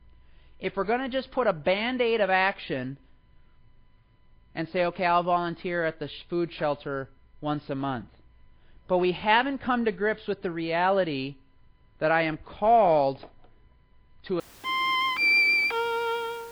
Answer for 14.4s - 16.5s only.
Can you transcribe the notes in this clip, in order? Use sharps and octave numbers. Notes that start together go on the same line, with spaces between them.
C6
D7
A#4